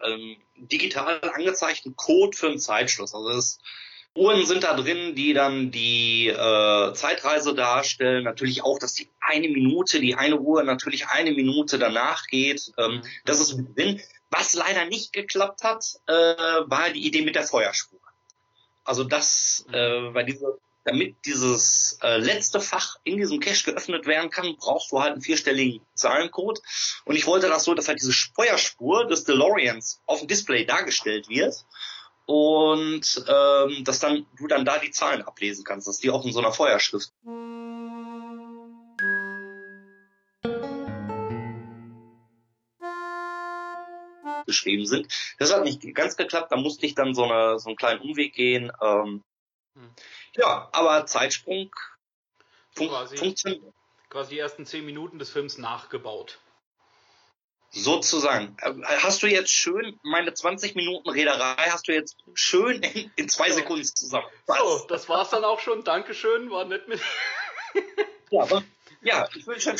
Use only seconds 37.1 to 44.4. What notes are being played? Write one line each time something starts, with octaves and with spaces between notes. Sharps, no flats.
A#3
G3 G#6
A#3
C#4
G#2
A4
A#2
F4
D4